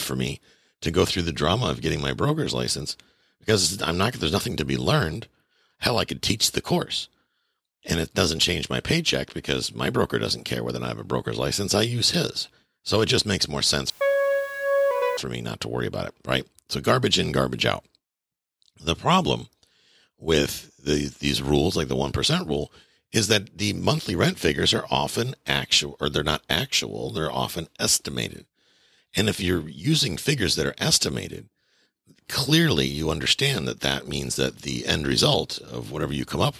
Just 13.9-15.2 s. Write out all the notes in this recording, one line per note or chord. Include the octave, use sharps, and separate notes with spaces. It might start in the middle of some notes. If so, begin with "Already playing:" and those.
C#5
B4
B4